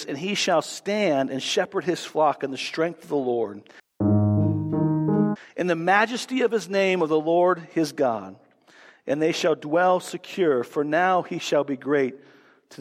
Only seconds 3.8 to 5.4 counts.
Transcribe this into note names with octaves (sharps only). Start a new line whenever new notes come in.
G#2
D#3
D#3
G#3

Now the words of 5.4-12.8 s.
in the majesty of his name of the Lord his God. And they shall dwell secure, for now he shall be great to